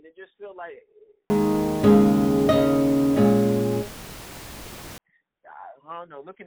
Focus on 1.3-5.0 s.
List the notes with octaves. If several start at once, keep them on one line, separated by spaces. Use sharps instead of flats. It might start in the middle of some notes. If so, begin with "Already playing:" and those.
Already playing: D#2 D#3 G#3 D#4
D#2 C#3 G#3 C#4
D#2 C#3 G#3 C#4 D#5
A#2 G#3 C#4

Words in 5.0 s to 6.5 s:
I don't know. Looking